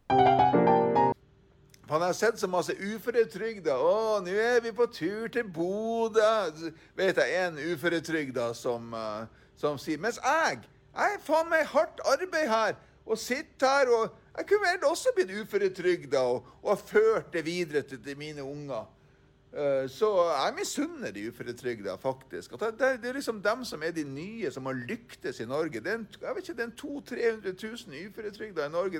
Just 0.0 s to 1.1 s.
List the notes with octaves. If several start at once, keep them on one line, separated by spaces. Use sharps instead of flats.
C3 G5
F#5
F5 G5
F#5 G#5
F3 A#3 D4
G5 A5
C3 G#5 A#5